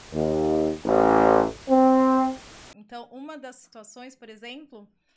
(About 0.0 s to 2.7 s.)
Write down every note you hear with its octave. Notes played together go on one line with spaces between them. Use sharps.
D#2
A1
C4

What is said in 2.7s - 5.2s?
Então, uma das situações, por exemplo,